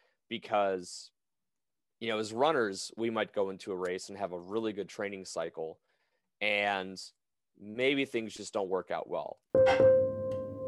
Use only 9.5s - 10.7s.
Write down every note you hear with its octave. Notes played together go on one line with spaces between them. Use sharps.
C5
C5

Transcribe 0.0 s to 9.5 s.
because, you know, as runners, we might go into a race and have a really good training cycle and maybe things just don't work out well.